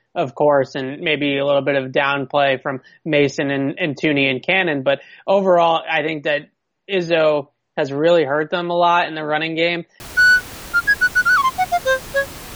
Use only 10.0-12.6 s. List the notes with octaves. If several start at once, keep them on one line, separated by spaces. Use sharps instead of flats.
F#6
F6
G#6
F#6
F#6
F6
F#6
C#6
C6
F#5
F5
C5
C#5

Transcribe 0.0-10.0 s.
of course, and maybe a little bit of downplay from Mason and, and Thuney and Cannon. But overall, I think that Izzo has really hurt them a lot in the running game.